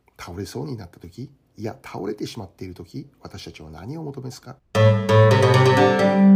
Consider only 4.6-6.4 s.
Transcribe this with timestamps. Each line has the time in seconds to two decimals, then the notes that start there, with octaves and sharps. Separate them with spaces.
4.75 A2
5.09 A2
5.31 C3
5.42 B2
5.54 C3
5.66 C3
5.77 D3
5.99 G3